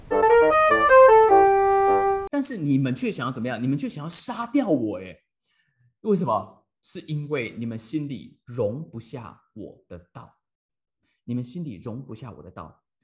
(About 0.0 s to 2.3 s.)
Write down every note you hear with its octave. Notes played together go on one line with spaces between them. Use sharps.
G2 A4
A4
A#4
D#3
D#5
A2 D5
C5
A4
A2 G4
G2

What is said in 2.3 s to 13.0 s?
但是你们却想要怎么样？你们却想要杀掉我？诶，为什么？是因为你们心里容不下我的道，你们心里容不下我的道。